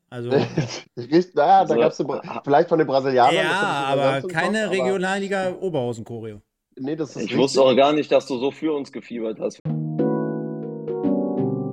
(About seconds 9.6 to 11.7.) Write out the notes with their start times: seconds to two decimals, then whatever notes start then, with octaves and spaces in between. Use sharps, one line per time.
9.65 D#3 A#3
9.99 A3 C#4 E4 F#4 B4
10.63 A#4
10.88 F#4 A#4
11.03 G3 B3 C#4 D4
11.37 B2 D3 G3 C4 G4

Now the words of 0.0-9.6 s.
Also, naja, da gab es vielleicht von den Brasilianern. Ja, aber keine Regionalliga Oberhausen-Choreo. Nee, das ist ich richtig. wusste auch gar nicht, dass du so für uns gefiebert hast.